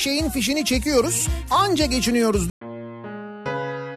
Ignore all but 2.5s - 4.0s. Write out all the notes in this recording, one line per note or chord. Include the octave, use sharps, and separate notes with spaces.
A#2
G#3
C#3 B4